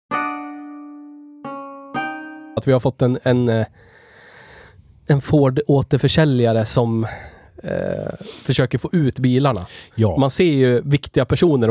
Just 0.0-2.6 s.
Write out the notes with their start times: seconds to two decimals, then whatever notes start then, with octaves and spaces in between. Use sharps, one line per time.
0.11 D4 D5 D#5 F#5
1.44 C#4
1.94 D#4 G5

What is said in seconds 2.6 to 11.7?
att vi har fått en, en, eh, en Ford-återförsäljare som eh, försöker få ut bilarna. Ja, Man ser ju viktiga personer